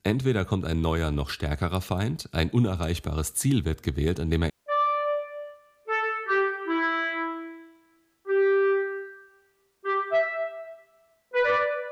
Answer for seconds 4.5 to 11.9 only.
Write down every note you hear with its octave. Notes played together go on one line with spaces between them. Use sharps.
D5
A4
G4
E4
G4
G4
E5
B4
D5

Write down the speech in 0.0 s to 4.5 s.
Entweder kommt ein neuer, noch stärkerer Feind, ein unerreichbares Ziel wird gewählt, an dem er